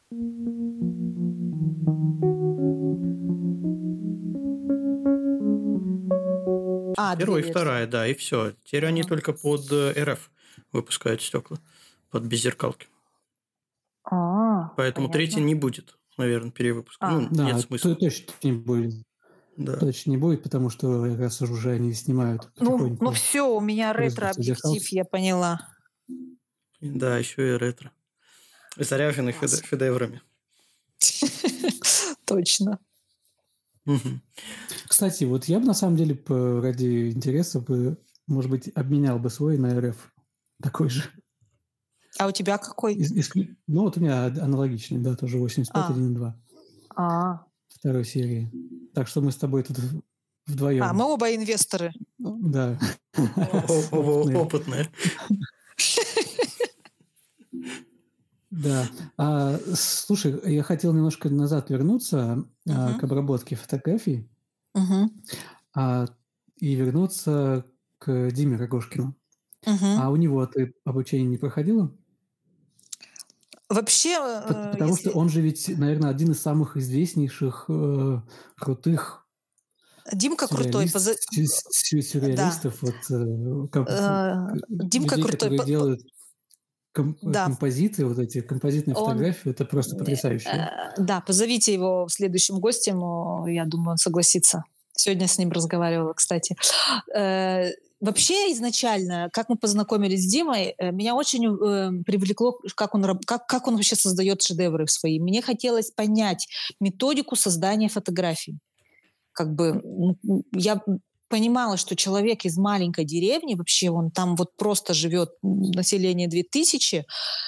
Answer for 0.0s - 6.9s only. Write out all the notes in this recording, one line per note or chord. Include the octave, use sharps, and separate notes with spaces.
A#3
A#3
F3
F3
D#3
D#3
F#4
C#4
F3
F3
D#4
G#3
C#4
C#4
C#4
G#3
F#3
C#5
F#4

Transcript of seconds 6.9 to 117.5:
А, Первая и вторая, да, и все. Теперь они только под э, РФ выпускают стекла. Под беззеркалки. А, Поэтому третий не будет, наверное, перевыпуск. А. Ну, да, нет смысла. точно не будет. Да. Точно не будет, потому что как раз уже они снимают. Ну, ну все, у меня ретро-объектив, я поняла. Да, еще и ретро. Заряженный шедеврами. Точно. Кстати, вот я бы на самом деле ради интереса бы, может быть, обменял бы свой на РФ такой же. А у тебя какой? Из, из, ну, вот у меня аналогичный, да, тоже 85.1.2. А. а. Второй серии. Так что мы с тобой тут вдвоем. А, мы оба инвесторы. Да. Опытные. Да. А, слушай, я хотел немножко назад вернуться uh-huh. а, к обработке фотографий uh-huh. а, и вернуться к Диме Рогошкину. Uh-huh. А у него ты обучение не проходила? Вообще... Э, потому если... что он же ведь, наверное, один из самых известнейших э, крутых Димка крутой. Поза... Сюрреалистов. Да. Вот, э, как, э, Димка людей, крутой. Которые делают ком- да. композиты, вот эти композитные он... фотографии, это просто потрясающе. Э, да, позовите его следующим гостем, я думаю, он согласится. Сегодня с ним разговаривала, кстати. Э, вообще изначально, как мы познакомились с Димой, э, меня очень привлекло, как он, как, как он вообще создает шедевры свои. Мне хотелось понять методику создания фотографий. Как бы я понимала, что человек из маленькой деревни, вообще он там вот просто живет, население 2000,